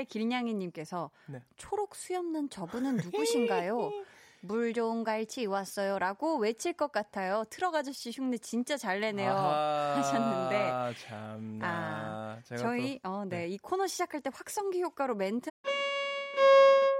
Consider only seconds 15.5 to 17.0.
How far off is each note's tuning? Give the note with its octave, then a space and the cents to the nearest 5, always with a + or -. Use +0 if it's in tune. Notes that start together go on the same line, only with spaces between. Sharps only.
C#5 +15
C#5 -30